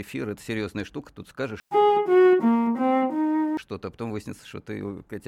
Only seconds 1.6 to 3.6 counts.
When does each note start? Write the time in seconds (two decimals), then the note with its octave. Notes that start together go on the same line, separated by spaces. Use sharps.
1.73 G#4
2.08 F#4
2.43 A#3
2.78 C4
3.13 D#4